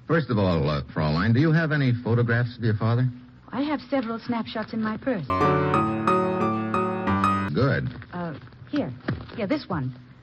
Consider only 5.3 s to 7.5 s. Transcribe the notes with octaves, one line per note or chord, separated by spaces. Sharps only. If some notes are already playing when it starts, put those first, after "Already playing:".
Already playing: F#2 C6 D6
D3 F#3 D6
A2 D#6
F#3 D#6
A2 D6
F#3 D#6
G2 D6
D#6